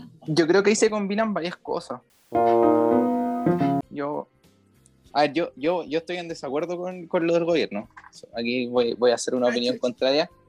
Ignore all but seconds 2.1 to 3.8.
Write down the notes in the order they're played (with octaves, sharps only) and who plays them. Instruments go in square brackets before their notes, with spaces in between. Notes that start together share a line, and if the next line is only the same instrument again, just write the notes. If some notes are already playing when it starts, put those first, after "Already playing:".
[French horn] A#2 [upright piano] F4
[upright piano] D#4
B3
F3
C#3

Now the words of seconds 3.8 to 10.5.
Yo, a ver, yo, yo, yo estoy en desacuerdo con, con lo del gobierno. Aquí voy, voy a hacer una opinión contraria.